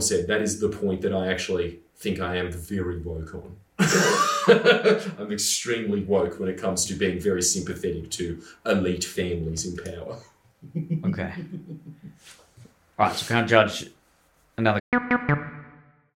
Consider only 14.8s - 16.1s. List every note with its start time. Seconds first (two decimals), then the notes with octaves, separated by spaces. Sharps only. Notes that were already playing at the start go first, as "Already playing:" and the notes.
14.93 B3
15.11 B3
15.29 D3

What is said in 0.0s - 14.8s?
said, that is the point that I actually think I am very woke on. I'm extremely woke when it comes to being very sympathetic to elite families in power. Okay. right, so we can't judge another